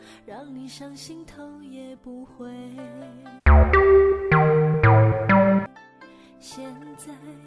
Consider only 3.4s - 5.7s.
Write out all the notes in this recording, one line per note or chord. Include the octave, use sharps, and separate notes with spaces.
D2
G4
D#3
A2
G3